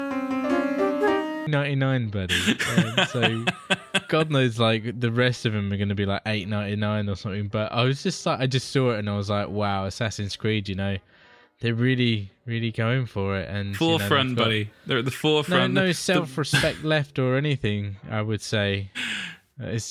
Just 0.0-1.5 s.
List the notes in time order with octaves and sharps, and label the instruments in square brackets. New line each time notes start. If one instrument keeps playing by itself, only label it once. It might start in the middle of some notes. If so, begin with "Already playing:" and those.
Already playing: [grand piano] C#4
C4
C4
D4
[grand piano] C#4 [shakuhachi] F4
[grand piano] D4 [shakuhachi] G4
[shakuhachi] G#4
[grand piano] D#4 [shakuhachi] G4